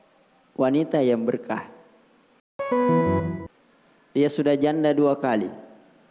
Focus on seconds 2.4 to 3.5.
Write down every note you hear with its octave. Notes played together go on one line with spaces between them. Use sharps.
C#5
B3 B4
E3
F#2